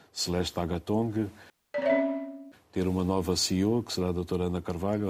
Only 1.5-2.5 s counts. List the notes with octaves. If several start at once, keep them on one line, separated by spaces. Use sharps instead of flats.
C4 C#4 C#5 D5 E5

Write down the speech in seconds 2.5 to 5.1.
ter uma nova CEO, que será a doutora Ana Carvalho.